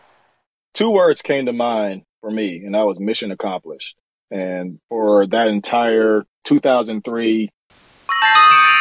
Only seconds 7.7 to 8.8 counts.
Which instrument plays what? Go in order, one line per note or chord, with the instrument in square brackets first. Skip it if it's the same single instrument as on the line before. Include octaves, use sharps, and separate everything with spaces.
[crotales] C#6 E6 A#6
[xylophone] A5 [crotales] G6 A6 C7
[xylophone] D#6 F#7 [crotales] D#7
[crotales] C#7 D7 E7
A6 D7 F7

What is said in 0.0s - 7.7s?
Two words came to mind for me, and that was mission accomplished. And for that entire 2003